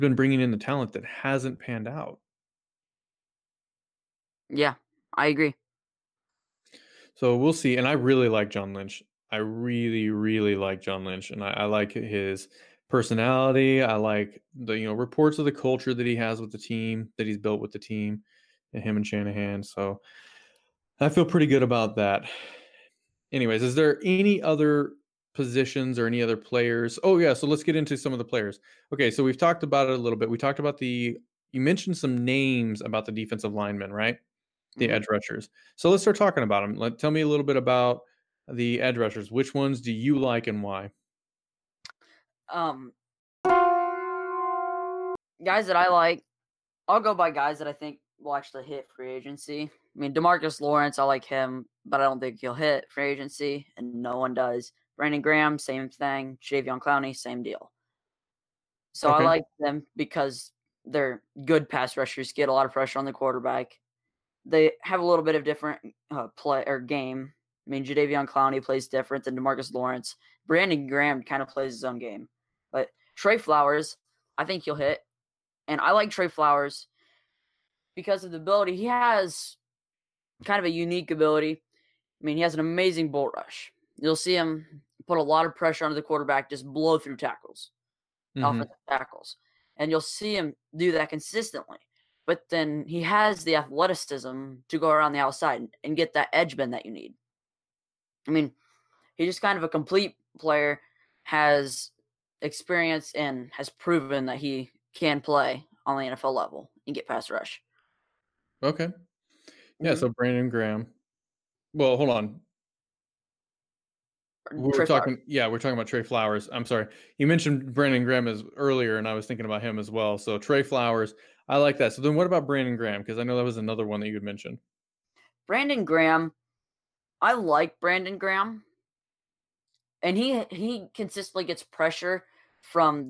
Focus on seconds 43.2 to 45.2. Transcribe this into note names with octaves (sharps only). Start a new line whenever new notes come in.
F4 F#4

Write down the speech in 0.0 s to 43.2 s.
been bringing in the talent that hasn't panned out. Yeah, I agree. So we'll see. And I really like John Lynch. I really, really like John Lynch, and I, I like his personality. I like the you know reports of the culture that he has with the team that he's built with the team, and him and Shanahan. So I feel pretty good about that. Anyways, is there any other positions or any other players? Oh yeah, so let's get into some of the players. Okay, so we've talked about it a little bit. We talked about the you mentioned some names about the defensive linemen, right? The mm-hmm. edge rushers. So let's start talking about them. Let tell me a little bit about the edge rushers. Which ones do you like and why? Um,